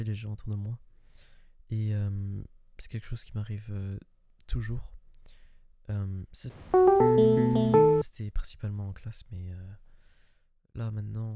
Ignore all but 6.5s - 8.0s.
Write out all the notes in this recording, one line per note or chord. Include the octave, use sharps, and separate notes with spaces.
F#4
G4
B2 A4
A3
B2
A3
D#3 A4